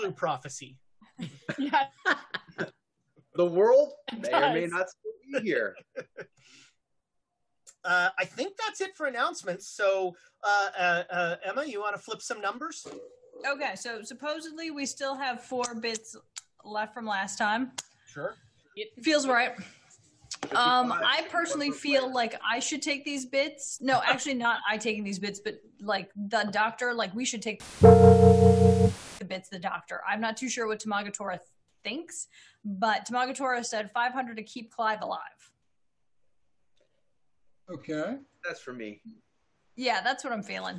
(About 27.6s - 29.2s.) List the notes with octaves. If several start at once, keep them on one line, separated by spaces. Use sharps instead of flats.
F#2 B2 F#3 A4 A#4 F5